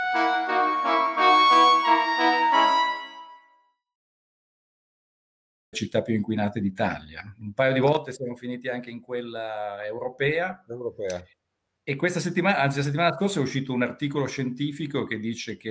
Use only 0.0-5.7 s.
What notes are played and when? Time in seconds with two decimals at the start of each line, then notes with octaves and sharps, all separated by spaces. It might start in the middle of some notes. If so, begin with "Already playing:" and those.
Already playing: F#5
0.14 A#3 E4
0.48 A#3 D#4 F#4 C#6
0.82 A#3 C#4 E4
1.16 A#3 D#4 F#4 C#6
1.50 B3 E4
1.84 A#3 E4 A#5
2.18 B3 E4
2.52 G#3 C#4 E4 B5